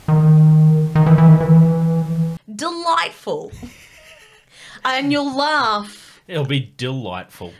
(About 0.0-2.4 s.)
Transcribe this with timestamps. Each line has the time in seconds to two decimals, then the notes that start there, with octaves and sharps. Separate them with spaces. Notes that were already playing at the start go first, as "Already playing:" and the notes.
0.08 D#3
0.95 D#3
1.06 E3
1.18 E3
1.28 D#3
1.40 E3